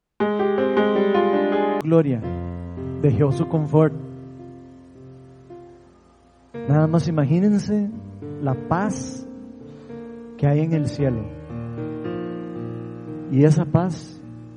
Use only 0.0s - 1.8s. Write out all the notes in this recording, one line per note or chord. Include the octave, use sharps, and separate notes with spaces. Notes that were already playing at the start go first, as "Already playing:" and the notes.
G#3
G4
C4
G#3
G3
F4
D4
G#4